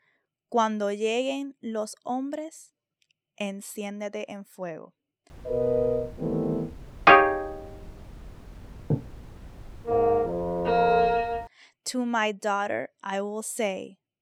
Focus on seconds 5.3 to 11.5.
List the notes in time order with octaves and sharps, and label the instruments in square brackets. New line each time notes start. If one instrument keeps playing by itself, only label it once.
[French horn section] B2 A#4 B4 D#5
D#3 E3 G3 A3 B3 C4
[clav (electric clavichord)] D#4 G4 G#4 C#5 D#5 F5
[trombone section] G#2 A#3
F2
[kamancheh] A#3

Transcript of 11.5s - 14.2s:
To my daughter I will say,